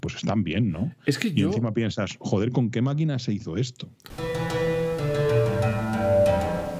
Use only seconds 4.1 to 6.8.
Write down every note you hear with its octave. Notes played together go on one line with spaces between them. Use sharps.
E3
E3
E3
D3
D3
A#2
G2
A2
G2
F2
E2